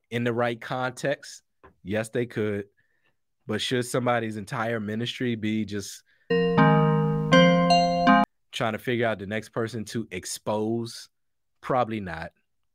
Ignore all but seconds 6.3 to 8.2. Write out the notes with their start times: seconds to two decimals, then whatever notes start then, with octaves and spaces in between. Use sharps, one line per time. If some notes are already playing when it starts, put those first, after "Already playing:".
Already playing: F3 C4 A#4
6.57 D#3 G#3 C4
7.32 F3 C4 C5
7.70 F5
8.07 G#3 C4